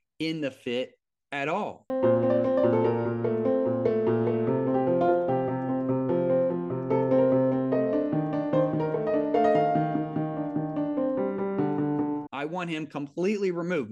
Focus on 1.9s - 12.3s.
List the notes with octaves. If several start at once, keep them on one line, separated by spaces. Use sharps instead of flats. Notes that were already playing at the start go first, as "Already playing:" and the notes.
Already playing: C4
A#2 C5
C4
D5
C4
D5
A#2
A4
A#2 A#4
A#2
A3
C4
A#2
A3
A#2
A3
C3
C4
G4
F3
F4
F3
C3 G4
C3
C4
C3
F3
C4
F3
C3
C3 A4
C4
A#4
C3
C4
A3 D#5
D4
D#3
D4
D#3 C5
D#3
A#4
A3
D#5
D4
A3 F5
D#5
D#3 F5
D#3
D#3
D#3
D4
D#3
D4
C4
G3
G3
D3
D3
D3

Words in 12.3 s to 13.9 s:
I want him completely removed.